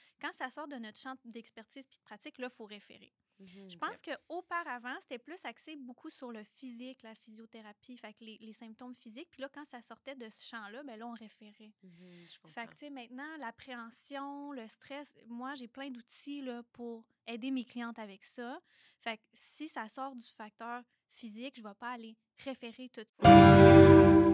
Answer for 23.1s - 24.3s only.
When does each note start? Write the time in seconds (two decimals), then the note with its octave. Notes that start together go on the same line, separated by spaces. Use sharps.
23.24 F#1 D2 G#2 G3 D4 E4 F5